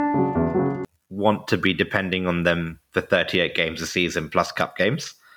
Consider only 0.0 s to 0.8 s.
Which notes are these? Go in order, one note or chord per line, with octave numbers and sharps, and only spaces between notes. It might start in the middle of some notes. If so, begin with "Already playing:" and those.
Already playing: D4
C#3 F#3
E2
C#3 F#3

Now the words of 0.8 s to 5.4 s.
want to be depending on them for 38 games a season plus cup games